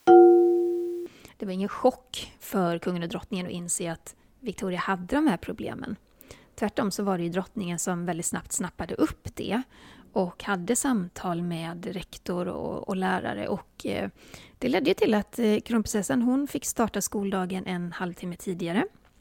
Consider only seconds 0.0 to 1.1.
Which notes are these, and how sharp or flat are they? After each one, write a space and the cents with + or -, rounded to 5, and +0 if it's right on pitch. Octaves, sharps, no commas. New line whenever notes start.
F4 -5 A#4 -15 F#5 +10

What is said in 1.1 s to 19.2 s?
det var ingen chock för kungen och drottningen att inse att Victoria hade de här problemen. Tvärtom så var det ju drottningen som väldigt snabbt snappade upp det och hade samtal med rektor och, och lärare och eh, det ledde till att eh, kronprinsessan hon fick starta skoldagen en halvtimme tidigare